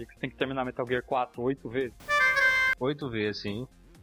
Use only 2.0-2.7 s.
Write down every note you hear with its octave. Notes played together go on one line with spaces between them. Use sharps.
D5
C5
C#5
C5